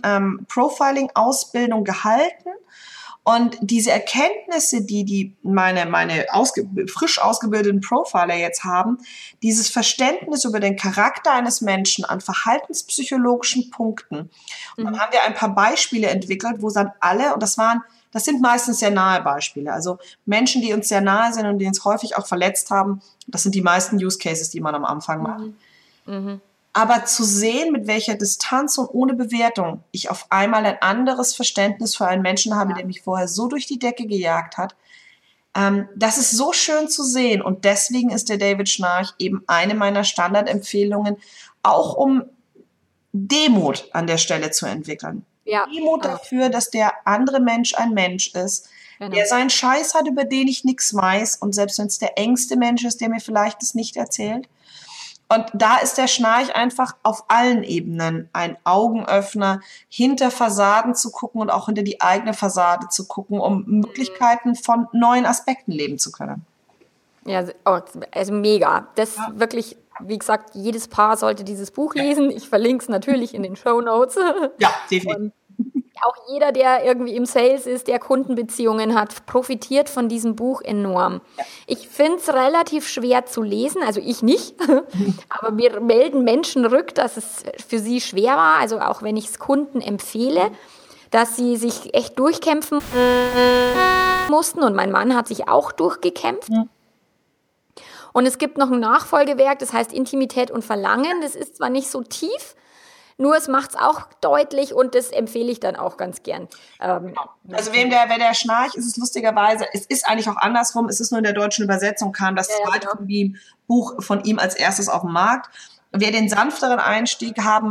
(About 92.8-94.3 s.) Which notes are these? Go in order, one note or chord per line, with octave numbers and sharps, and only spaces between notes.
B3
B3
F#4